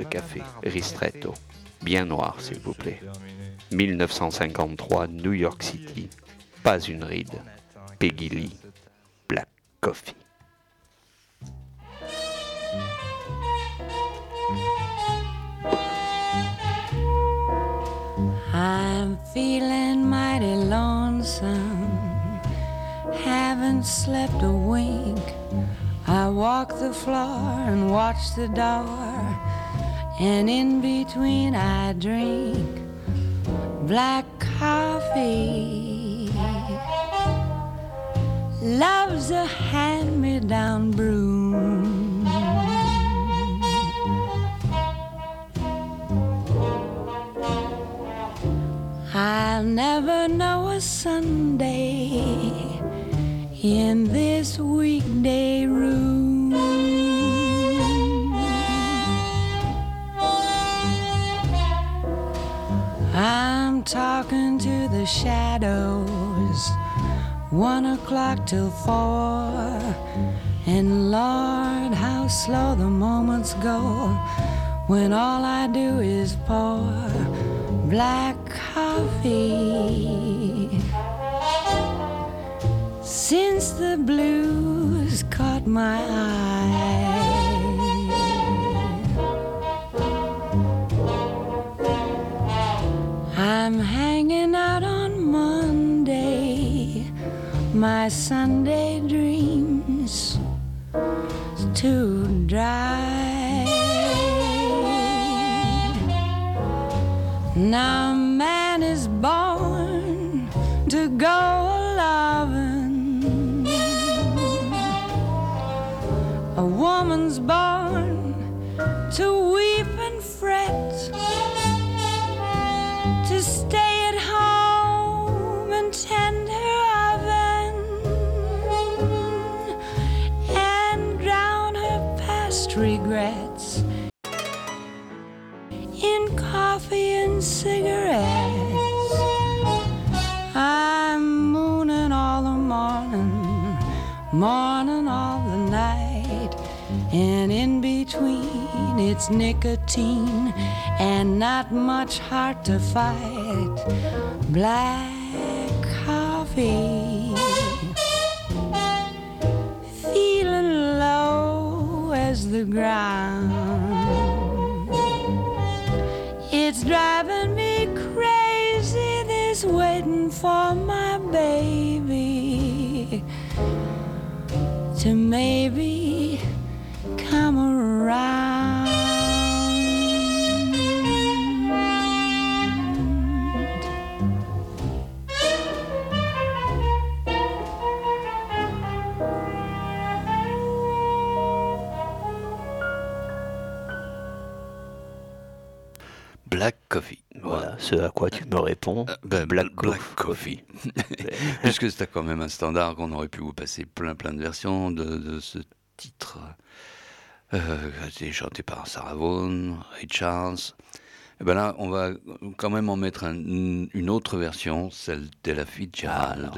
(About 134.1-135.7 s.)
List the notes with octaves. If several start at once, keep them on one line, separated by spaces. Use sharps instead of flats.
E2 B2 G#3 C#5
E5
D#5
C#5
D#5
A2 G#3 C#4 B5
A2 E3 A3 E4
F#3 A3 C#4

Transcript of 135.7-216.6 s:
in coffee and cigarettes. I'm mooning all the morning, morning all the night, and in between it's nicotine and not much heart to fight. Black coffee, feeling low as the ground. It's driving me crazy, this waiting for my baby to maybe ce à quoi tu me réponds. Euh, ben, Black, Black Coffee. Coffee. Puisque c'était quand même un standard qu'on aurait pu vous passer plein plein de versions de, de ce titre. Euh, été chanté par Sarah Vaughan, Ray Charles. Eh ben là, on va quand même en mettre une autre version, celle d'Ella Fitzgerald.